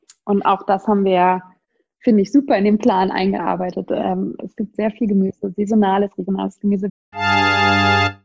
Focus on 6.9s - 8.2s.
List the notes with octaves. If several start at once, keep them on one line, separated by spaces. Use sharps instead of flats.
G2 G#4 F5 A5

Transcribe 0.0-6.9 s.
Und auch das haben wir, finde ich, super in den Plan eingearbeitet. Ähm, es gibt sehr viel Gemüse, saisonales, regionales Gemüse.